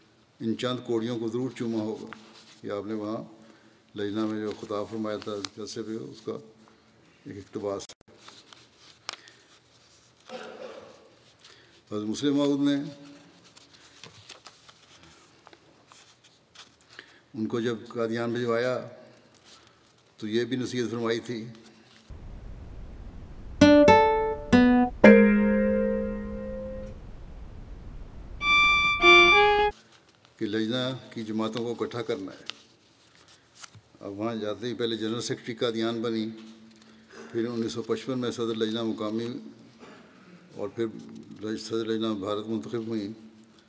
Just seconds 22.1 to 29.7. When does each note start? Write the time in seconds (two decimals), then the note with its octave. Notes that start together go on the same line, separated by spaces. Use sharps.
23.61 D4
23.88 A4
24.53 B3
25.03 G#3 A#4 C5 G#6 C7 D7
28.43 D6
29.02 F4 D6
29.34 G#4